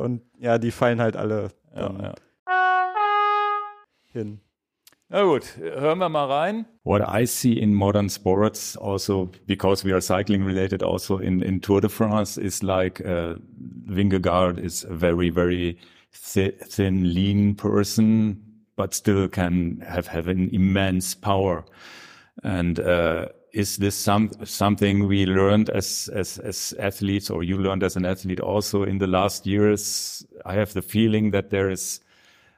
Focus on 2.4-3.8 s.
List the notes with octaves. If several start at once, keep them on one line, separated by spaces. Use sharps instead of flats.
F#4
G#4